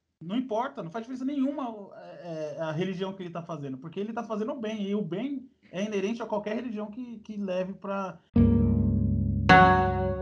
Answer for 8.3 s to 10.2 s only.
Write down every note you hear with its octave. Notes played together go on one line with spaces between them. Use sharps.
C#2 G2 A#3
F#3